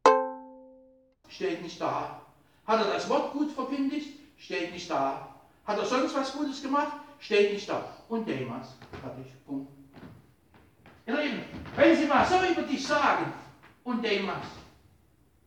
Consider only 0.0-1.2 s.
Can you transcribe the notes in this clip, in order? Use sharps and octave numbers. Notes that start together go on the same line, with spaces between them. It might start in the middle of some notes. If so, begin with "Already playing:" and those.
C4 A4 C5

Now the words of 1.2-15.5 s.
Steht nicht da. Hat er das Wort gut verkündigt? Steht nicht da. Hat er sonst was Gutes gemacht? Steht nicht da. Und Demas. Fertig. Punkt. Ihr Lieben, wenn Sie mal so über dich sagen, und Demas,